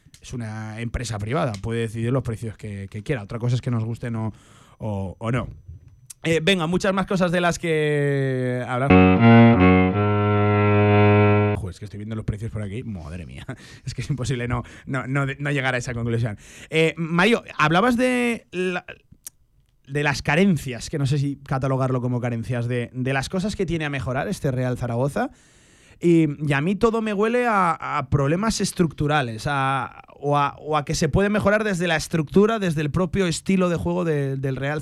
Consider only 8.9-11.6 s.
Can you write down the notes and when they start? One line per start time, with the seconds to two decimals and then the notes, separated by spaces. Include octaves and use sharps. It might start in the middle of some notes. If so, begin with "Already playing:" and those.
Already playing: F#2
9.20 A#2
9.57 F#2
9.94 G#2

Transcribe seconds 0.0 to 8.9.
Es una empresa privada, puede decidir los precios que, quiera. Otra cosa es que nos gusten o, o- o no. Eh, venga, muchas más cosas de las que hablar.